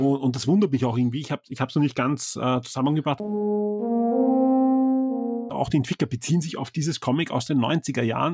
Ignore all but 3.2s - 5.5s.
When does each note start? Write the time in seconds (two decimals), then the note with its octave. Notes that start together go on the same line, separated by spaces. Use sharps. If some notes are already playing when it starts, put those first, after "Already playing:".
Already playing: G#3
3.80 A#3
4.12 C4
5.09 A#3